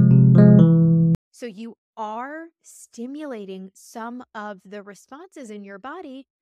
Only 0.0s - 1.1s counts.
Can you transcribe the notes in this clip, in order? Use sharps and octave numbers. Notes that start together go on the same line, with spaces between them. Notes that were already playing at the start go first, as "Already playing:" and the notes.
Already playing: C3 F3 G#3
C3
F3 G#3
E3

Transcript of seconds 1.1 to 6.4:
So you are stimulating some of the responses in your body,